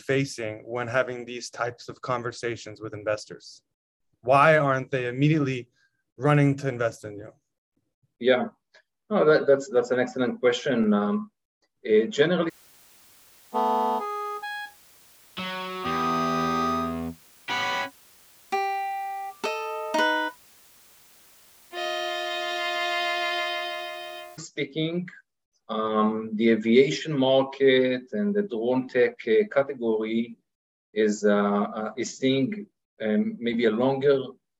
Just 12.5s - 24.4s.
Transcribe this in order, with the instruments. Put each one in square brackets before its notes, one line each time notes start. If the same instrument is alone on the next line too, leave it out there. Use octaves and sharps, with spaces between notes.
[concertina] A3 B3
G#4
G#5
[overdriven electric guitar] F#3
[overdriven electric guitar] E2 [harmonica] G4 D#6
[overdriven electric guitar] C#4 G4 [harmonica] F#5 B5
[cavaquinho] G4
A4 D#5
D#4 B4
[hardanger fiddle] F4 D#5